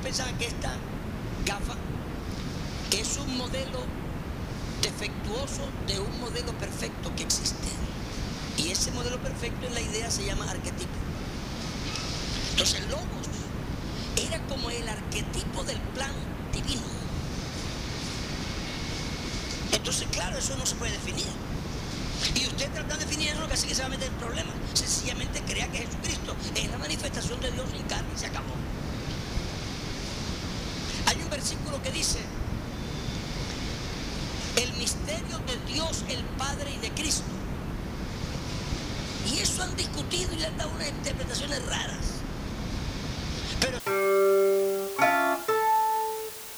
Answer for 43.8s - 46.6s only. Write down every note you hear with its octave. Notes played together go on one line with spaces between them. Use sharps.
G3
C#4 D4 F4 E5
A4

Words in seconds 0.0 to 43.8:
pensaban que esta gafa es un modelo defectuoso de un modelo perfecto que existe. Y ese modelo perfecto en la idea se llama arquetipo. Entonces logos era como el arquetipo del plan divino. Entonces, claro, eso no se puede definir. Y usted trata de definir eso, lo que se va a meter en problemas. Sencillamente crea que Jesucristo es la manifestación de Dios en carne y se acabó. Hay un versículo que dice, misterio de Dios el Padre y de Cristo. Y eso han discutido y le han dado unas interpretaciones raras. Pero